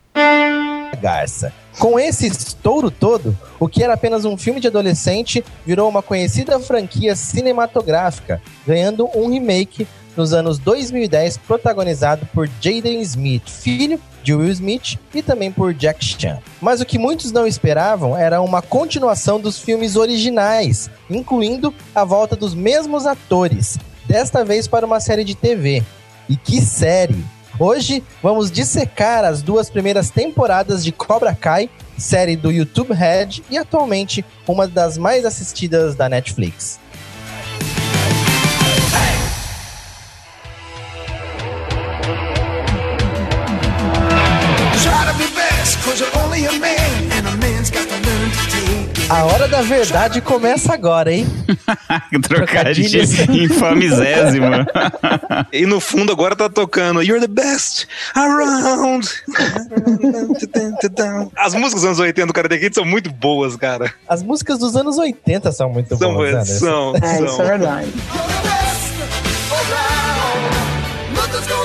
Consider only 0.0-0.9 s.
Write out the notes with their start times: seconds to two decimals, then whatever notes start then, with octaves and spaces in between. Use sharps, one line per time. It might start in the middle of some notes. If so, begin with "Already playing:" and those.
0.16 D4